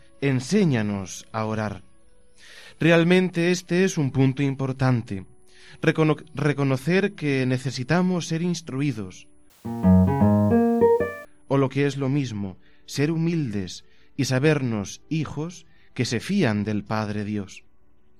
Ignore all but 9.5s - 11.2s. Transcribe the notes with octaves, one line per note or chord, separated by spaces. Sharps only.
A#2
F#2
C#3
G#2
A#3
A#4
D5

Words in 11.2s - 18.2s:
o lo que es lo mismo, ser humildes y sabernos hijos que se fían del Padre Dios.